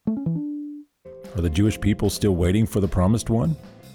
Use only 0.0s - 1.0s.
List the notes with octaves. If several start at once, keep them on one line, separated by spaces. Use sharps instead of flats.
A3
C#4
E3
D4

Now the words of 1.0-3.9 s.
Are the Jewish people still waiting for the promised one?